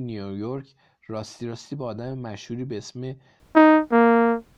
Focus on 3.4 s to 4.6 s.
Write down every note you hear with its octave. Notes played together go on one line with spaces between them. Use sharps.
D#4
A#3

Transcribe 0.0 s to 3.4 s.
نیویورک راستی راستی با آدم مشهوری به اسم